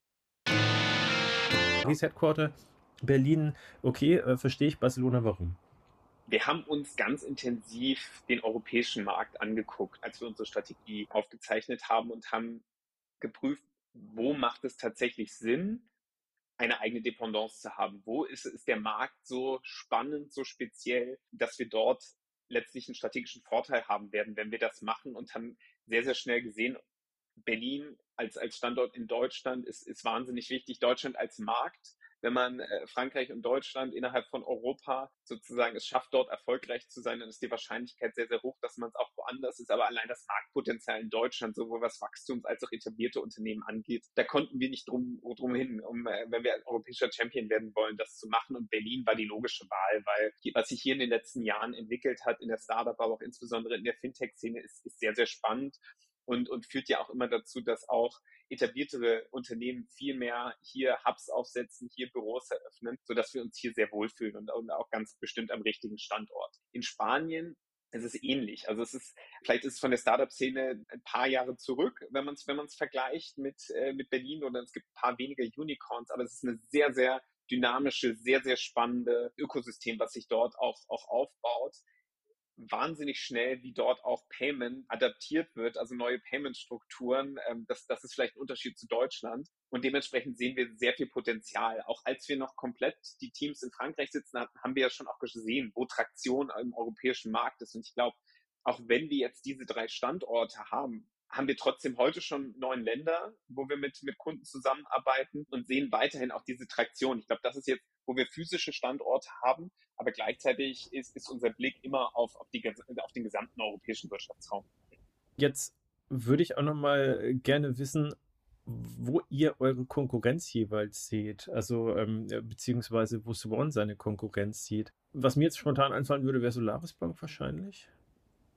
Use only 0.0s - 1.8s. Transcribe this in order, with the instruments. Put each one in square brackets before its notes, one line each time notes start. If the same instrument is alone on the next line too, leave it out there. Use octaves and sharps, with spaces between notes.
[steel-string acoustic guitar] A2 D#3 F3 [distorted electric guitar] B3 D4
[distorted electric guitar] A#3 C4
[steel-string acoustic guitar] F2 D#3 F3 [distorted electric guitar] D4